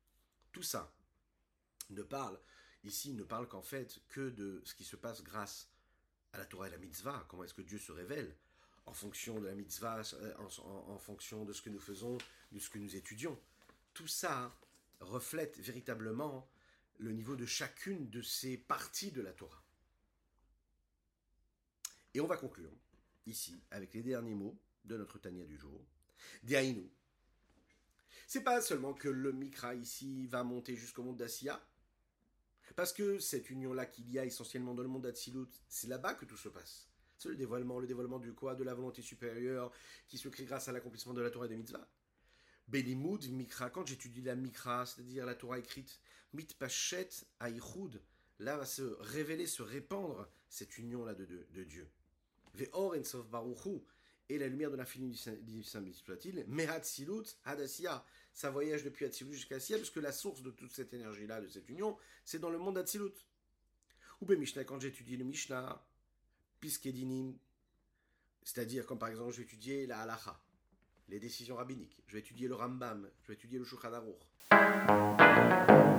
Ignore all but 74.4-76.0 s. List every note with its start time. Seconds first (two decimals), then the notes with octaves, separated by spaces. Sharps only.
74.51 G3 G#3 E4
74.89 G#2
75.19 E3 G#3 A#3 D4 G#4 B4
75.37 A#1
75.51 F#3
75.69 G#1 D2 G#2